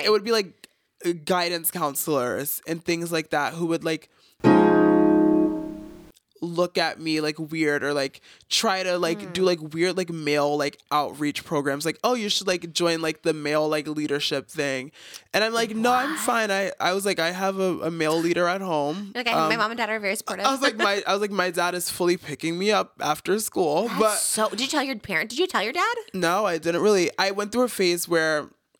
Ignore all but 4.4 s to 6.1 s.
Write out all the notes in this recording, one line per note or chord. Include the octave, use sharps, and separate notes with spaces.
F3 G#3 C#4 D#4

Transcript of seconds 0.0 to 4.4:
it would be like guidance counselors and things like that who would like